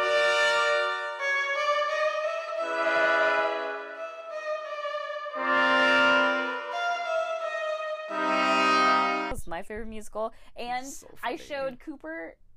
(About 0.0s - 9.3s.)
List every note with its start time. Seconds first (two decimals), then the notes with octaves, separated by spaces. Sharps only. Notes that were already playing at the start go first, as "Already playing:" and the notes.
Already playing: F#4 A#4 D5
1.20 C#5
1.55 D5
1.89 D#5
2.24 E5
2.58 C#4 E4 G#4 B4 D5 E5
3.96 E5
4.31 D#5
4.66 D5
5.34 C4 F4 A#4 C5 D5
6.03 B4
6.73 F5
7.06 E5
7.41 D#5
8.10 G3 C4 D#4 E5
8.79 F5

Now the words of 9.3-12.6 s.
It's my favorite musical, and so I showed Cooper